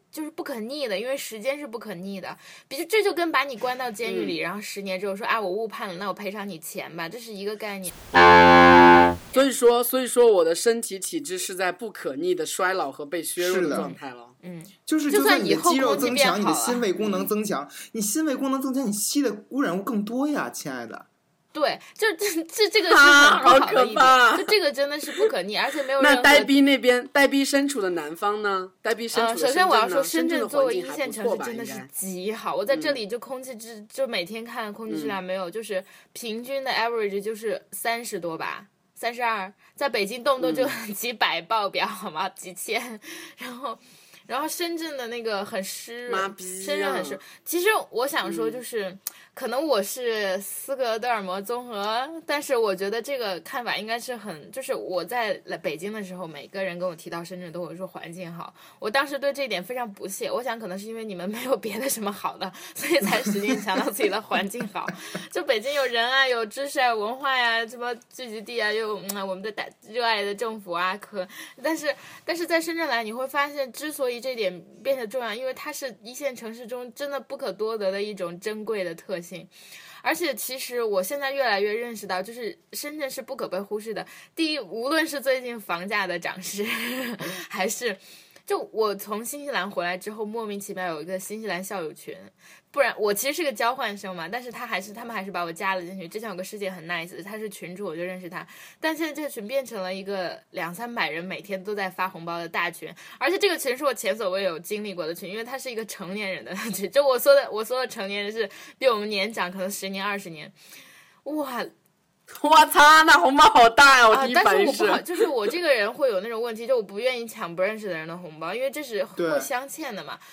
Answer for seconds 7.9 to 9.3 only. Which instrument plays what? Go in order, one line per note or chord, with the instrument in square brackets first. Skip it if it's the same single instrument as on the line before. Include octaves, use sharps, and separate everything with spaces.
[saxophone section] F2